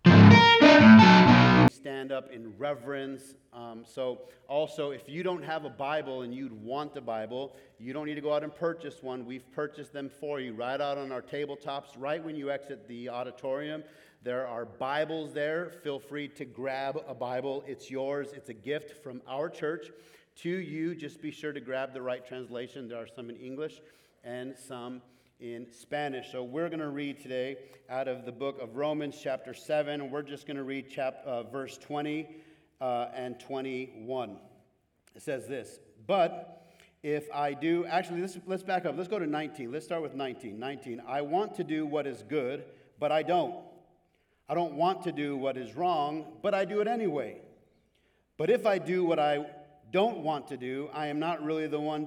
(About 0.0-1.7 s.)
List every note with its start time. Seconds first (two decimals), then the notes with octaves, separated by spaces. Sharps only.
0.06 G#2 F3
0.31 A#4
0.62 D4 D#5
0.80 A2
0.99 F#3 A4
1.26 B1 B2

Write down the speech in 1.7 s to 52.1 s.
stand up in reverence. Um, so, also, if you don't have a Bible and you'd want a Bible, you don't need to go out and purchase one. We've purchased them for you right out on our tabletops, right when you exit the auditorium. There are Bibles there. Feel free to grab a Bible. It's yours, it's a gift from our church to you. Just be sure to grab the right translation. There are some in English and some in Spanish. So we're going to read today out of the book of Romans, chapter 7, and we're just going to read chap- uh, verse 20 uh, and 21. It says this But if I do, actually, let's, let's back up. Let's go to 19. Let's start with 19. 19. I want to do what is good, but I don't. I don't want to do what is wrong, but I do it anyway. But if I do what I don't want to do, I am not really the one